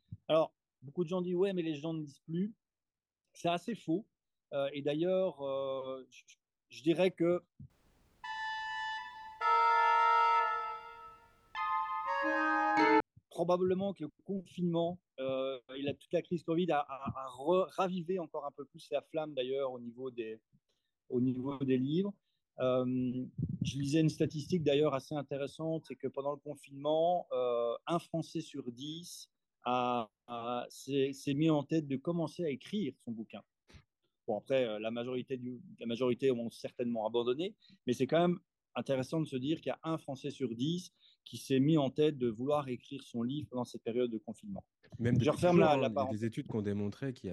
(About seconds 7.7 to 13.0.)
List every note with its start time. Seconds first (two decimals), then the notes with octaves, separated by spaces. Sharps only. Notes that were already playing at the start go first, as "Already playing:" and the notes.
8.24 A5 B5
9.41 A#4 E5 F5 A5
11.55 A5 C6 D#6
12.07 C#5 A#5
12.24 D#4 G#5
12.77 D#4 A4 F#6 C7 C#7